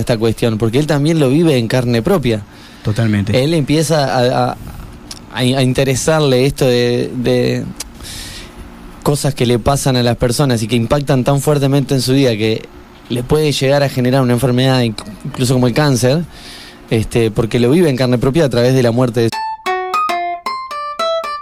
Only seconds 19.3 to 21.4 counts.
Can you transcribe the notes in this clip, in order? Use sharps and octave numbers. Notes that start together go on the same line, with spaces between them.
A5
F#4
D#6
F4
C6
D5
E5
D5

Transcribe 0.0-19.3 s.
esta cuestión? Porque él también lo vive en carne propia. Totalmente. Él empieza a, a, interesarle esto de cosas que le pasan a las personas y que impactan tan fuertemente en su vida que le puede llegar a generar una enfermedad, incluso como el cáncer, este, porque lo vive en carne propia a través de la muerte de